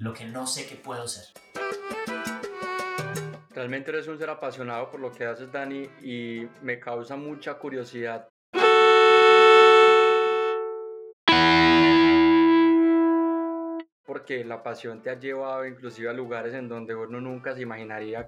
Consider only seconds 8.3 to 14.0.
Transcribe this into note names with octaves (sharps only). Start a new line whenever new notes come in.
F#4 A4
E4 F#5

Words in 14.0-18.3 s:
porque la pasión te ha llevado inclusive a lugares en donde uno nunca se imaginaría